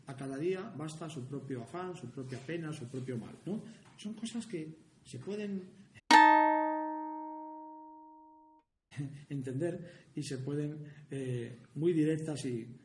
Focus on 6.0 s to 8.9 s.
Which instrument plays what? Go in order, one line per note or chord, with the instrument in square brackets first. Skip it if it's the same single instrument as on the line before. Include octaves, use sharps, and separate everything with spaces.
[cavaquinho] D#4 A5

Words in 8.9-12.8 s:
entender y se pueden eh, muy directas y,